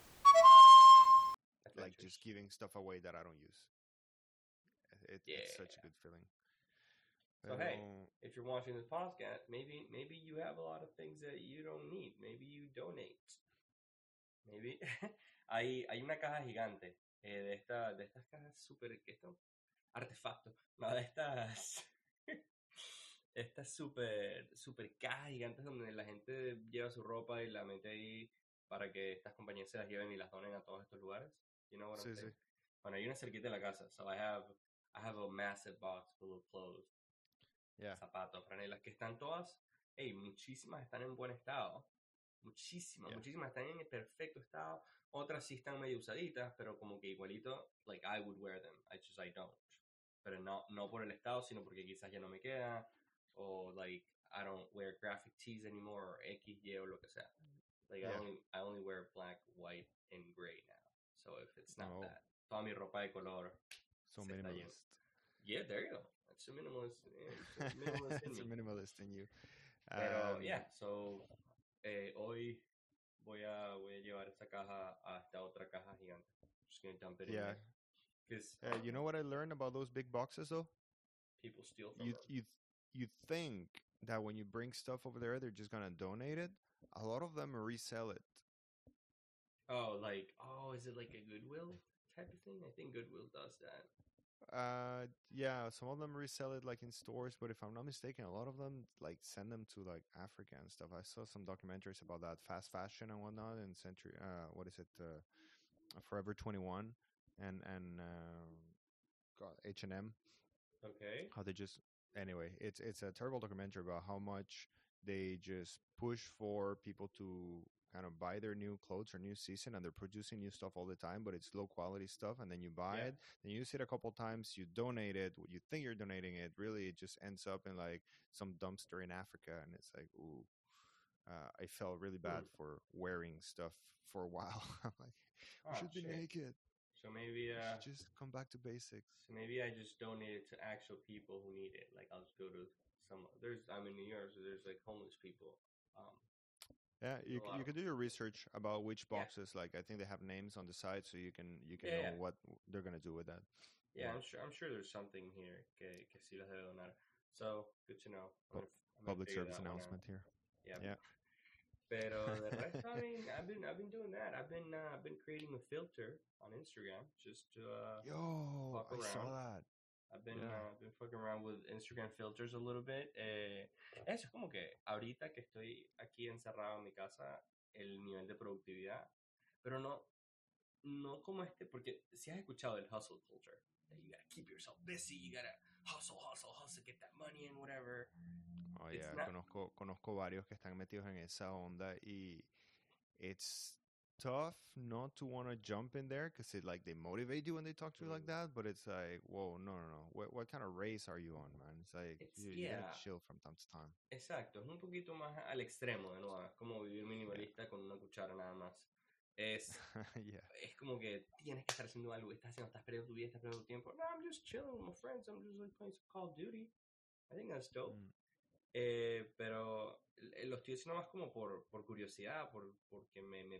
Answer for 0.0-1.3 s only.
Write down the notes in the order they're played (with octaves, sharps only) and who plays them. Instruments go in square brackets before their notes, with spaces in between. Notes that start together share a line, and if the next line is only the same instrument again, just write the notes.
[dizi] C#6
E5
C6